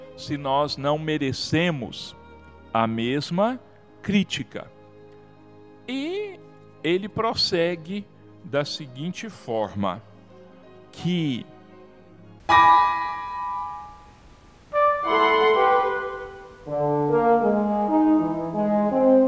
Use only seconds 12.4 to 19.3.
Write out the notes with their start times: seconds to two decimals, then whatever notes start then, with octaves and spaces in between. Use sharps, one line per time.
12.49 G#5 B5 D6 A#6
14.73 D5
15.05 E4 A4 F#5 C6
15.55 G4 B4
16.67 D3
17.09 A#3
17.42 G#3
17.89 D#4
18.20 E3
18.54 G#3
18.91 C4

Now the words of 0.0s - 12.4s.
se nós não merecemos a mesma crítica. E ele prossegue da seguinte forma: que